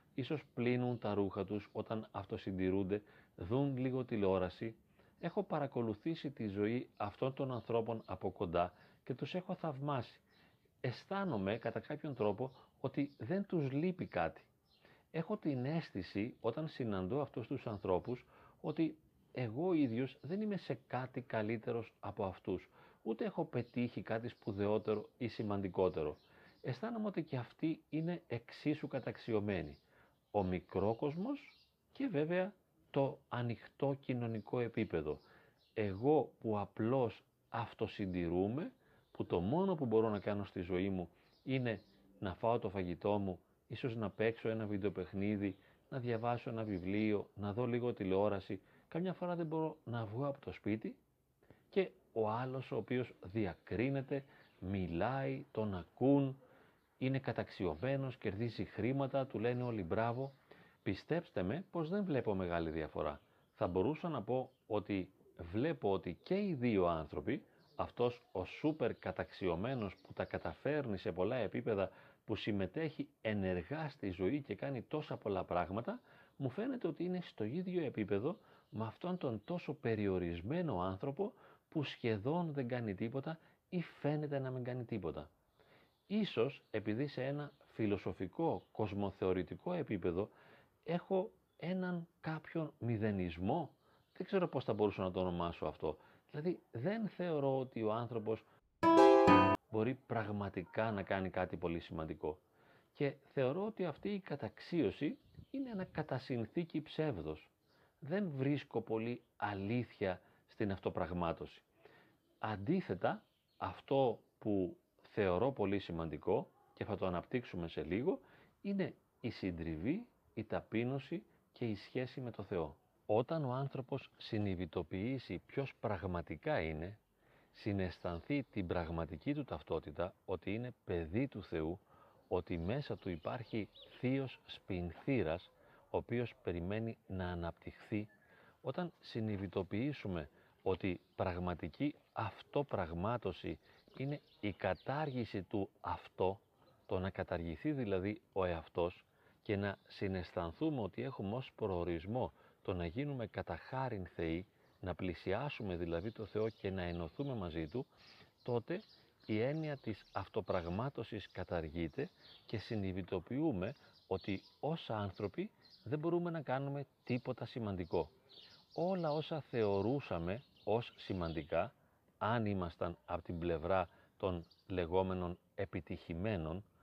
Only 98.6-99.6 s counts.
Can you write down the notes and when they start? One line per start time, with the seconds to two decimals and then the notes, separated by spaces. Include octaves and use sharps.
98.83 E4
98.97 G4 C5 G#5
99.27 G2 A3 B3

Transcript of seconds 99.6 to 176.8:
μπορεί πραγματικά να κάνει κάτι πολύ σημαντικό. Και θεωρώ ότι αυτή η καταξίωση είναι ένα κατασυνθήκη ψεύδος δεν βρίσκω πολύ αλήθεια στην αυτοπραγμάτωση. Αντίθετα, αυτό που θεωρώ πολύ σημαντικό και θα το αναπτύξουμε σε λίγο, είναι η συντριβή, η ταπείνωση και η σχέση με το Θεό. Όταν ο άνθρωπος συνειδητοποιήσει ποιος πραγματικά είναι, συναισθανθεί την πραγματική του ταυτότητα ότι είναι παιδί του Θεού, ότι μέσα του υπάρχει θείος σπινθήρας, ο οποίος περιμένει να αναπτυχθεί. Όταν συνειδητοποιήσουμε ότι πραγματική αυτοπραγμάτωση είναι η κατάργηση του αυτό, το να καταργηθεί δηλαδή ο εαυτός και να συναισθανθούμε ότι έχουμε ως προορισμό το να γίνουμε κατά χάριν Θεοί, να πλησιάσουμε δηλαδή το Θεό και να ενωθούμε μαζί Του, τότε η έννοια της αυτοπραγμάτωσης καταργείται και συνειδητοποιούμε ότι ως άνθρωποι δεν μπορούμε να κάνουμε τίποτα σημαντικό. Όλα όσα θεωρούσαμε ως σημαντικά, αν ήμασταν από την πλευρά των λεγόμενων επιτυχημένων,